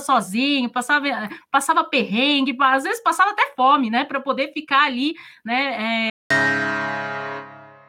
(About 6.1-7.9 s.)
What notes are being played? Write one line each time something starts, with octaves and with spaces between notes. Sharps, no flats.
G#2 C#3 E5 G6 A#6